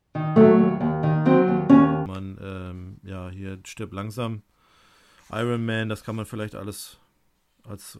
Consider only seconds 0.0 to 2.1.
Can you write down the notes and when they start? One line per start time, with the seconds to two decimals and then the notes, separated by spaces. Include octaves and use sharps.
0.15 D#3
0.36 F#3 A3
0.59 D#2
0.81 D#2
1.03 D#3
1.25 F#3 C4
1.48 D#2
1.69 D#2 C#4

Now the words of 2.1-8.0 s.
man, ähm, ja, hier stirb langsam. Iron Man, das kann man vielleicht alles als